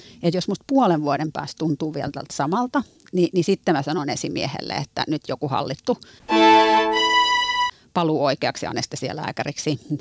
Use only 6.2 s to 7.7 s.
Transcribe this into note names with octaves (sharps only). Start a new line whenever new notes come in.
A3 E4 A4 A5
B5